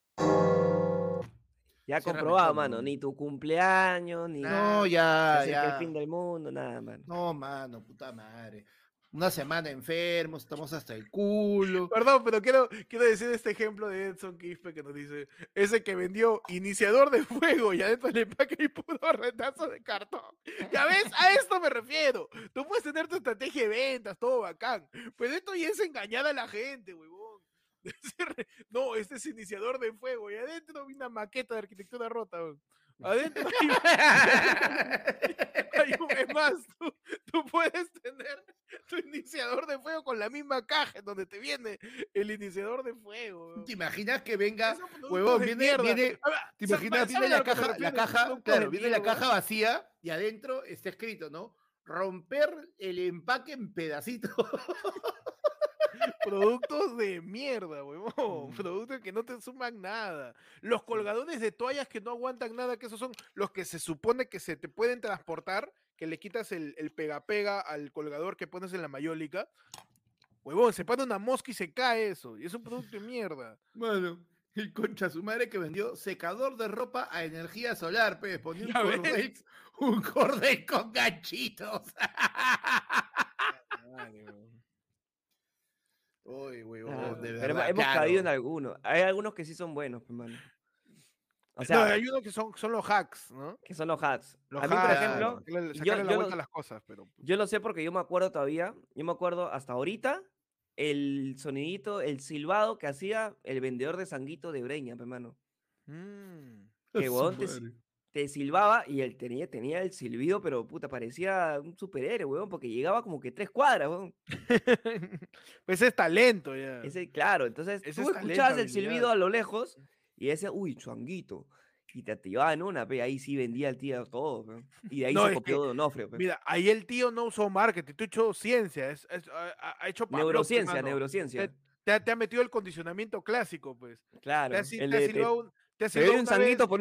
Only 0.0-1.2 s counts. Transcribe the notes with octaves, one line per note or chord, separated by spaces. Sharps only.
G2 D#3 F3 C#4 G4